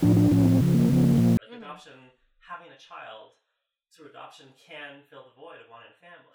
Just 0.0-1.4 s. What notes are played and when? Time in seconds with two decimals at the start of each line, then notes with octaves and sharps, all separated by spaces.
0.02 A2 F3 D4
0.16 D4
0.31 A2 F3 C#4
0.45 C4
0.60 C#3 F3
0.74 A#3
0.89 C#3 F3 B3
1.04 A#3
1.18 A#2 F3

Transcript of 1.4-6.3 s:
Like Mhm. adoption, having a child through adoption can fill the void of wanting a family.